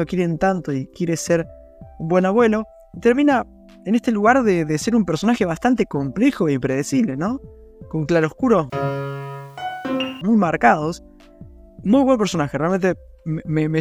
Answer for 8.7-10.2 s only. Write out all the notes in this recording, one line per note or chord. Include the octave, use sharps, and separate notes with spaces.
C#3
F#5
C4
F7